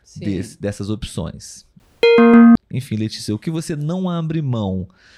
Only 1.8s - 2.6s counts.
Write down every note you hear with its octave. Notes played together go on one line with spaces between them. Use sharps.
A#4
A#3
A#3